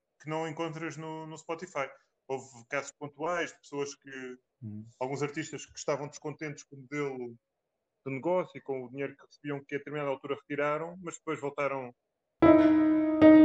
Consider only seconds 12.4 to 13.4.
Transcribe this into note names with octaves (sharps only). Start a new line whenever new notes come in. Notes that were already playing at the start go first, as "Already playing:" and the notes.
E4
D#4
D#4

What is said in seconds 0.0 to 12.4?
que não encontras no, no Spotify. Houve casos pontuais de pessoas que, uhum. alguns artistas que estavam descontentes com o modelo de negócio e com o dinheiro que recebiam, que a determinada altura retiraram, mas depois voltaram,